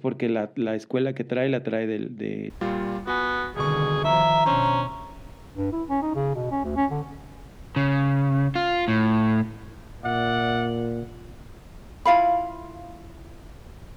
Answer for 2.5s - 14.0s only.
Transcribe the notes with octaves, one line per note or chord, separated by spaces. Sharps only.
A#2 G3 F4
B3 F#4 G#5
C2 B2 D3 D#3 G#4 C#6
D#3 F3 E5 A#5
B2 C#4 D4 C5
G2
E4
C#4
D#4
C#3
B2
C#4
D2
C#4
D3
C#3
F4
A2
A#2 D5 E5 F#5
E4 F4 F5 B5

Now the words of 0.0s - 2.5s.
porque la, la escuela que trae la trae del- de,